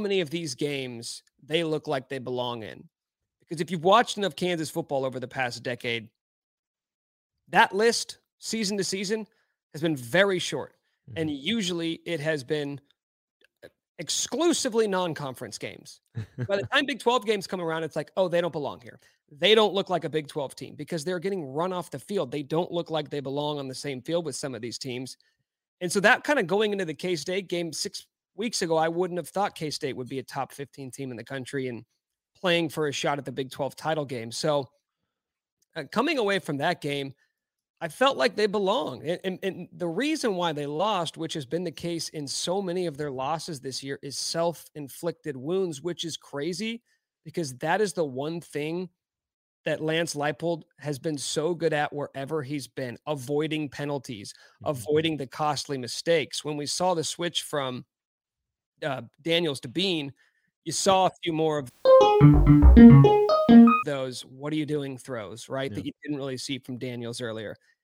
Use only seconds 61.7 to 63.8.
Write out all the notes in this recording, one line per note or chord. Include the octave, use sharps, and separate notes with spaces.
C5
G#4
D3
G1
D3
B1
A#3
C#3
G#4
D#5
A#3
D#6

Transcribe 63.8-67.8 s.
those. What are you doing? Throws right yeah. that you didn't really see from Daniels earlier.